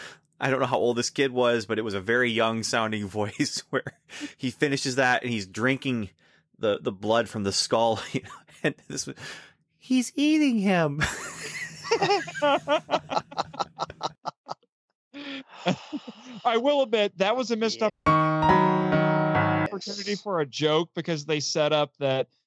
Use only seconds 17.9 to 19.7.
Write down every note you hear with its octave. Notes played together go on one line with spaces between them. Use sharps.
D#3 C#6
A#5
F#3 B5
D#3
G#1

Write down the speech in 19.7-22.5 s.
opportunity for a joke because they set up that